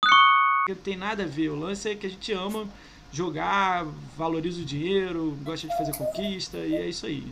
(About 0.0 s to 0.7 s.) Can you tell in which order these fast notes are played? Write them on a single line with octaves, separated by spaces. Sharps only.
D#6 F#6 C#7 C#6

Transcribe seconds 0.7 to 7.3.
que, não tem nada a ver. O lance é que a gente ama jogar, valoriza o dinheiro, gosta de fazer conquista e é isso aí.